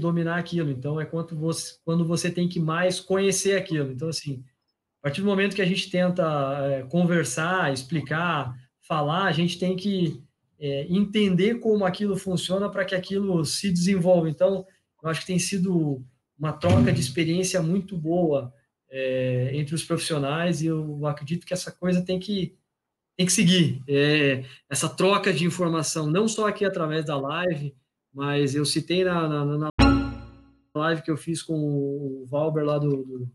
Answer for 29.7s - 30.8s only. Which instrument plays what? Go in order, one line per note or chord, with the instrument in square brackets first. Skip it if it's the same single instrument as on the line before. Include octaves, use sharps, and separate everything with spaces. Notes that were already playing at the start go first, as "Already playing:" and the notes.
[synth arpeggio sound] B1 F#2 A#2 C#4 E6 F6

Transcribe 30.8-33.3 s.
live que eu fiz com o Valber lá do, do